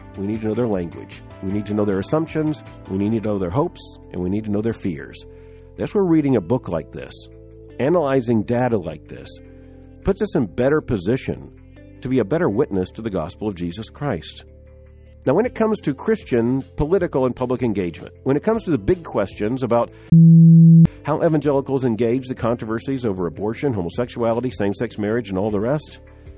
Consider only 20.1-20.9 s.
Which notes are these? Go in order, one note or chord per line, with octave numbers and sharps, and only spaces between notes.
E3